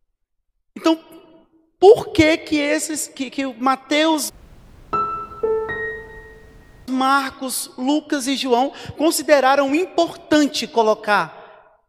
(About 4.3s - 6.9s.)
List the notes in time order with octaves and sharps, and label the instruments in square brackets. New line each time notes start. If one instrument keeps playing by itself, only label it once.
[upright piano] E6
A4
A#6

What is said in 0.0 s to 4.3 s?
Então, por que que esses que, que Mateus,